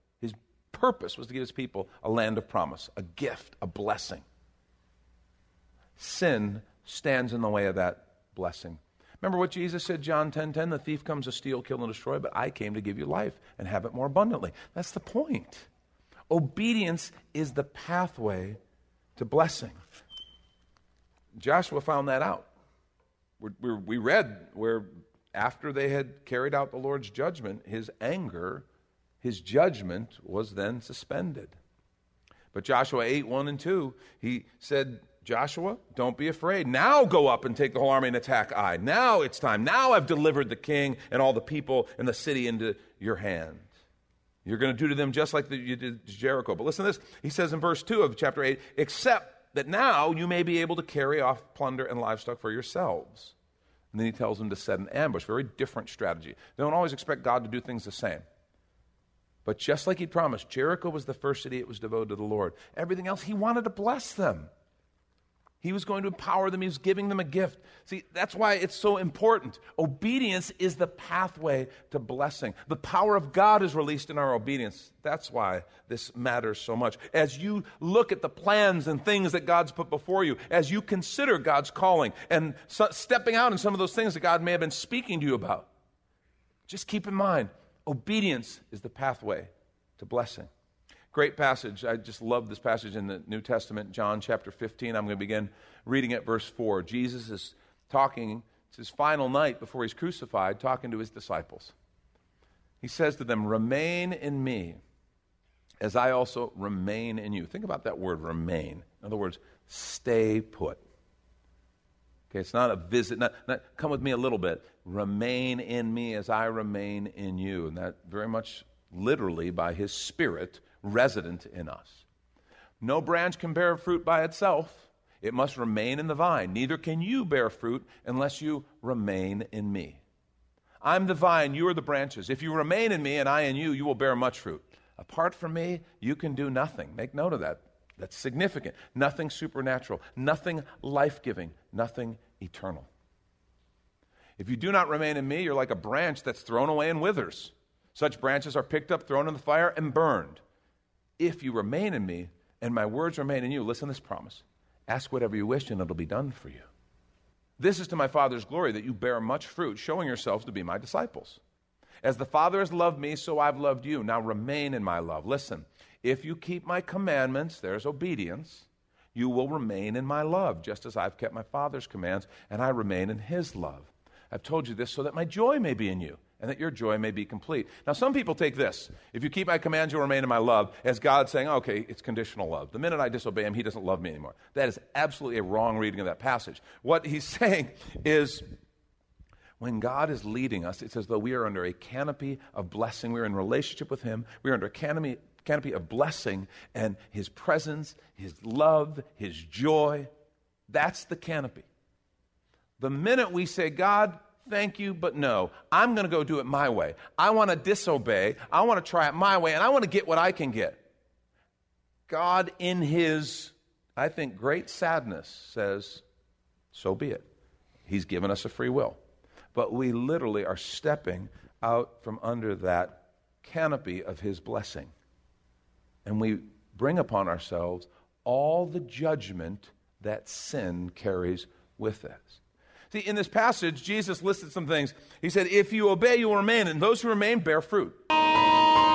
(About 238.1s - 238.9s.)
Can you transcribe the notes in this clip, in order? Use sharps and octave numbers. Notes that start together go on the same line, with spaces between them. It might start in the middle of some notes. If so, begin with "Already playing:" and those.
Already playing: D#4 C6
B5
C6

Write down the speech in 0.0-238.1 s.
his purpose was to give his people a land of promise, a gift, a blessing. Sin stands in the way of that blessing. Remember what Jesus said, John 10 10, the thief comes to steal, kill, and destroy, but I came to give you life and have it more abundantly. That's the point. Obedience is the pathway to blessing. Joshua found that out. we we read where after they had carried out the Lord's judgment, his anger, his judgment was then suspended. But Joshua 8 1 and 2, he said, Joshua, don't be afraid. Now go up and take the whole army and attack Ai. Now it's time. Now I've delivered the king and all the people and the city into your hand. You're going to do to them just like the, you did to Jericho. But listen to this. He says in verse 2 of chapter 8, except that now you may be able to carry off plunder and livestock for yourselves. And then he tells them to set an ambush. Very different strategy. They don't always expect God to do things the same. But just like he promised, Jericho was the first city it was devoted to the Lord. Everything else, he wanted to bless them. He was going to empower them. He was giving them a gift. See, that's why it's so important. Obedience is the pathway to blessing. The power of God is released in our obedience. That's why this matters so much. As you look at the plans and things that God's put before you, as you consider God's calling and so stepping out in some of those things that God may have been speaking to you about, just keep in mind obedience is the pathway to blessing. Great passage. I just love this passage in the New Testament, John chapter 15. I'm going to begin reading at verse 4. Jesus is talking, it's his final night before he's crucified, talking to his disciples. He says to them, Remain in me as I also remain in you. Think about that word, remain. In other words, stay put. Okay, it's not a visit, not, not come with me a little bit. Remain in me as I remain in you. And that very much literally by his spirit resident in us. No branch can bear fruit by itself, it must remain in the vine. Neither can you bear fruit unless you remain in me. I'm the vine, you are the branches. If you remain in me and I in you, you will bear much fruit. Apart from me, you can do nothing. Make note of that. That's significant. Nothing supernatural, nothing life giving, nothing eternal. If you do not remain in me, you're like a branch that's thrown away and withers. Such branches are picked up, thrown in the fire, and burned. If you remain in me and my words remain in you, listen to this promise ask whatever you wish and it'll be done for you. This is to my Father's glory that you bear much fruit, showing yourselves to be my disciples. As the Father has loved me, so I've loved you. Now remain in my love. Listen, if you keep my commandments, there's obedience, you will remain in my love, just as I've kept my Father's commands and I remain in his love. I've told you this so that my joy may be in you and that your joy may be complete. Now, some people take this if you keep my commands, you'll remain in my love, as God saying, okay, it's conditional love. The minute I disobey him, he doesn't love me anymore. That is absolutely a wrong reading of that passage. What he's saying is, when God is leading us, it's as though we are under a canopy of blessing. We're in relationship with Him. We're under a canopy, canopy of blessing and His presence, His love, His joy. That's the canopy. The minute we say, God, thank you, but no. I'm going to go do it my way. I want to disobey. I want to try it my way, and I want to get what I can get. God, in His, I think, great sadness, says, so be it. He's given us a free will. but we literally are stepping out from under that canopy of His blessing. And we bring upon ourselves all the judgment that sin carries with us. In this passage, Jesus listed some things. He said, If you obey, you will remain, and those who remain bear fruit.